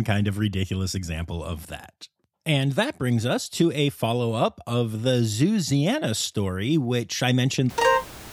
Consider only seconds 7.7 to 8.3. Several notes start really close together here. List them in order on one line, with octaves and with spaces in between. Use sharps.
A#4 A#5 C5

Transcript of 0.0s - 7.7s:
kind of ridiculous example of that. And that brings us to a follow up of the Zoosiana story, which I mentioned